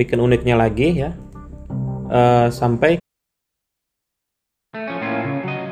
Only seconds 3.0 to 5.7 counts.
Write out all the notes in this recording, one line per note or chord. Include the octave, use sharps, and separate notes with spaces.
A3
F3 C#4
A2 A#3 C#4 E4 F4
C#3
F#3 D#5